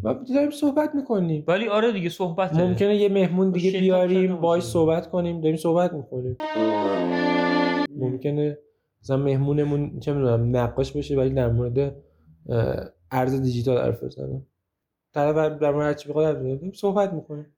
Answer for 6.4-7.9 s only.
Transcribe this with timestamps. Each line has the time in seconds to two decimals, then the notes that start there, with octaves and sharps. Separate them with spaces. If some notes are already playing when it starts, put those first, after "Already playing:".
Already playing: D#4
6.55 A2
6.70 G#2
6.82 G2
6.95 F2
7.09 D4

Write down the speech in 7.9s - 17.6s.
ام. ممکنه مثلا مهمونمون چه می‌دونم نقاش باشه ولی در مورد ارز دیجیتال حرف بزنه. طرف در مورد هر چی صحبت می‌کنیم.